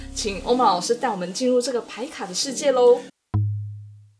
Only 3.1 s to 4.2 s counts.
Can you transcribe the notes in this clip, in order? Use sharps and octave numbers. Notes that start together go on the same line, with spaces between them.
G#2